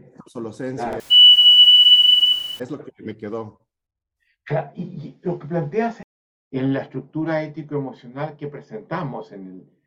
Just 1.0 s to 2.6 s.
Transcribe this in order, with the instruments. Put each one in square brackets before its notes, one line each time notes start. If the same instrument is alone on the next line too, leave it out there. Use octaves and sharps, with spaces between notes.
[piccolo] F#7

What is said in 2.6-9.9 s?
Es lo que me quedó. y, lo que planteas en la estructura ético-emocional que presentamos en,